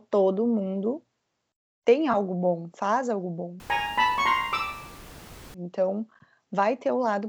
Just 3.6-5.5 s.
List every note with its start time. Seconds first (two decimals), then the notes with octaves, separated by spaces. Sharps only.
3.70 G#5 A#5
3.98 A5 B5
4.18 C#6
4.25 A#5 C6
4.53 D6 E6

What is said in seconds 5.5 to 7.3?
Então, vai ter o lado